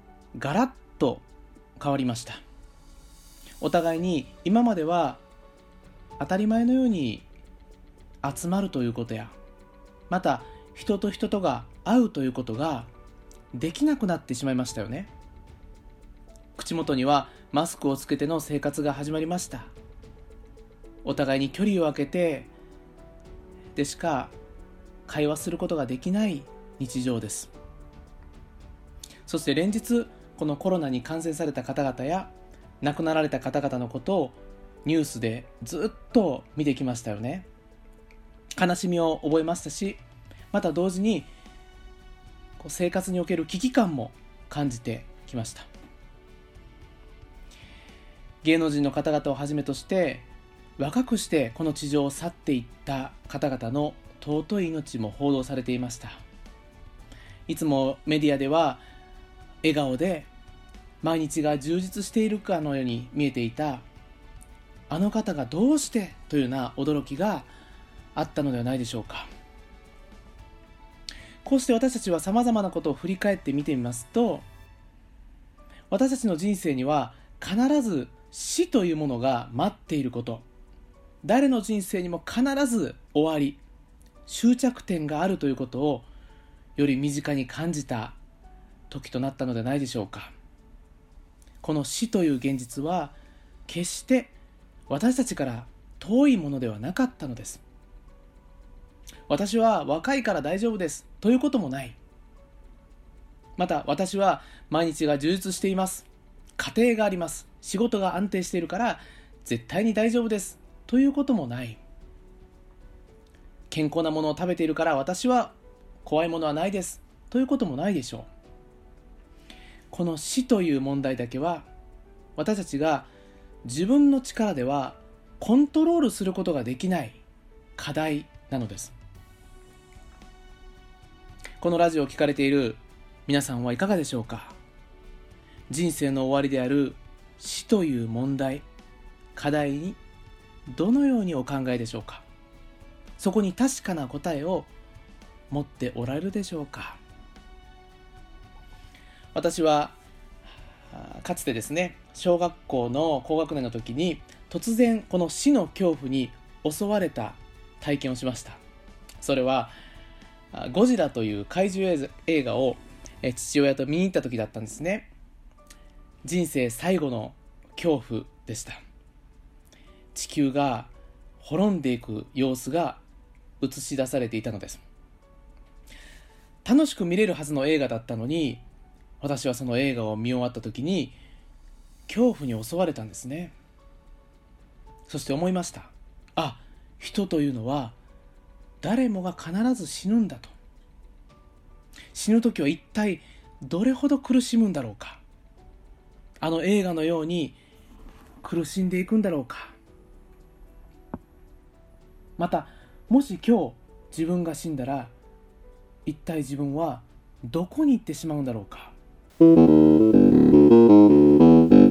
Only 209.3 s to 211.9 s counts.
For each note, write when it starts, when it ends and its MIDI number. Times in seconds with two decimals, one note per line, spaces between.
209.41 209.55 52
209.56 209.67 40
209.67 209.99 39
209.99 210.11 45
210.13 210.29 31
210.31 210.51 26
210.52 210.69 38
210.70 210.87 46
210.89 211.07 44
211.09 211.35 38
211.39 211.63 40
211.71 211.85 31